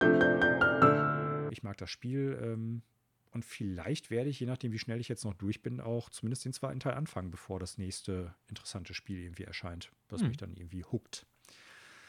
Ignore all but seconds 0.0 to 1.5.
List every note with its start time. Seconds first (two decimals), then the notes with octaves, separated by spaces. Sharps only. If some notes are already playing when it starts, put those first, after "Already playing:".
0.01 C3 F3 A3 D4 G6
0.21 G6
0.42 G6
0.61 F6
0.82 D3 A3 D4 E6